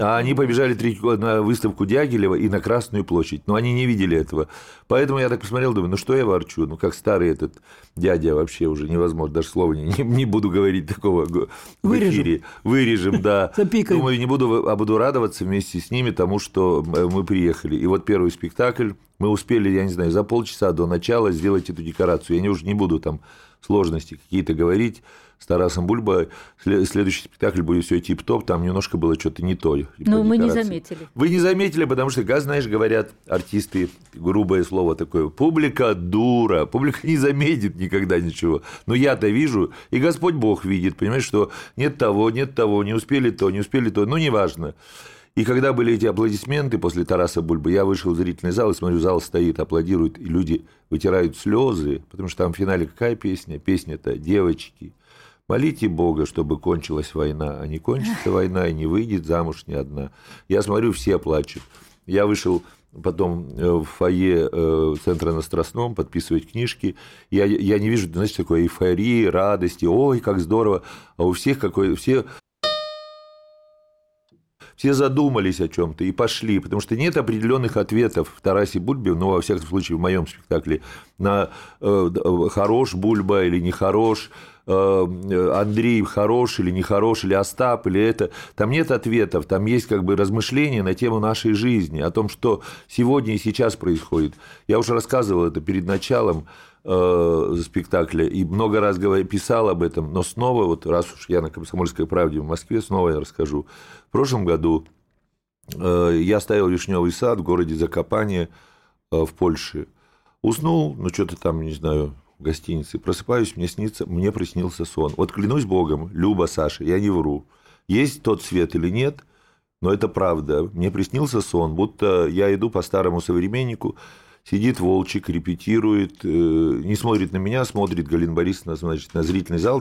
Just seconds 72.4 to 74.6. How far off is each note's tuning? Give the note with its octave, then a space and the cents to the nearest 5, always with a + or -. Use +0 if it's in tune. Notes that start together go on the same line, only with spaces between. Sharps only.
D#5 -30